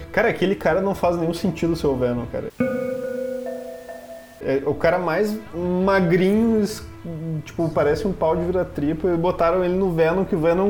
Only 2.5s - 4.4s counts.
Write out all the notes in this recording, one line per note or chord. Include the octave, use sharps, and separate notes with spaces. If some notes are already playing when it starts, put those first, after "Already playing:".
B3 C5
C5
E5
E5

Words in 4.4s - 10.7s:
É o cara mais magrinho, tipo, parece um pau de vira-tripa e botaram ele no Venom, que o Venom é